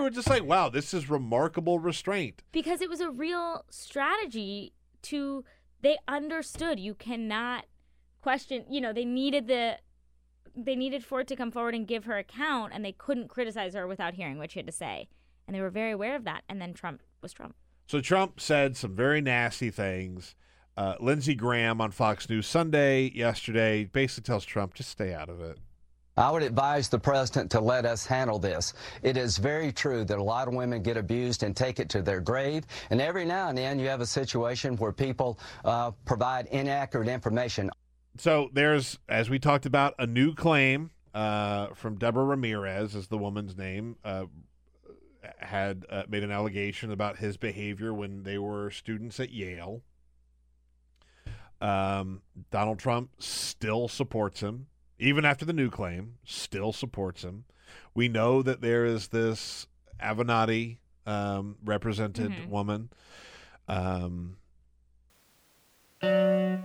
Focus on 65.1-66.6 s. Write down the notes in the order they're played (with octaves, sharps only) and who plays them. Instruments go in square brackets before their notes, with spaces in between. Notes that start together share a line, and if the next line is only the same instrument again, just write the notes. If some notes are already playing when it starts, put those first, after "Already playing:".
[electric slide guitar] F#3 [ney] D5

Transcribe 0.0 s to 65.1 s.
We were just like, wow, this is remarkable restraint. because it was a real strategy to they understood you cannot question you know they needed the they needed Ford to come forward and give her account and they couldn't criticize her without hearing what she had to say and they were very aware of that and then Trump was Trump So Trump said some very nasty things. Uh, Lindsey Graham on Fox News Sunday yesterday basically tells Trump just stay out of it. I would advise the president to let us handle this. It is very true that a lot of women get abused and take it to their grave. And every now and then you have a situation where people uh, provide inaccurate information. So there's, as we talked about, a new claim uh, from Deborah Ramirez, is the woman's name, uh, had uh, made an allegation about his behavior when they were students at Yale. Um, Donald Trump still supports him, even after the new claim, still supports him. We know that there is this Avenatti um, represented Mhm. woman. Um,